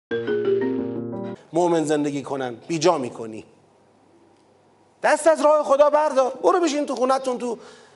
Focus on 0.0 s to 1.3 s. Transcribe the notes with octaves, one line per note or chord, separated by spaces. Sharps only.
A#2 A#4
A#2 G#4
A#2 G4
A#3 C4
A#2
A#2
G3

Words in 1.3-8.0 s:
مؤمن زندگی کنن. بیجا می‌کنی. دست از راه خدا بردار. برو بشین تو خونتون تو